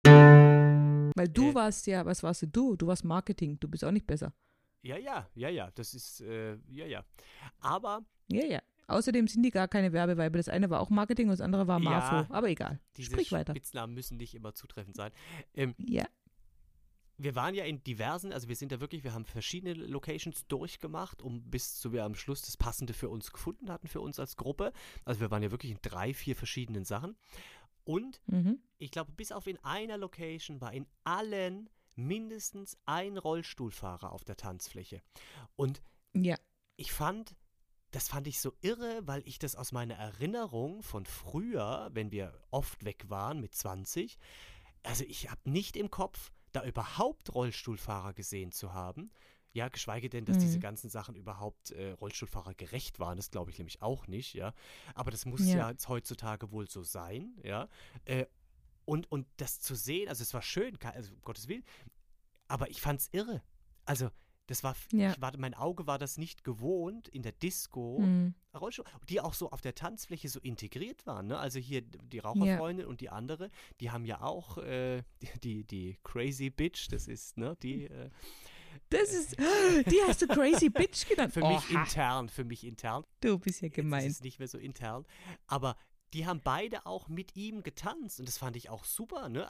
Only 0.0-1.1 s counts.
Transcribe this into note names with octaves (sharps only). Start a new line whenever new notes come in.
D3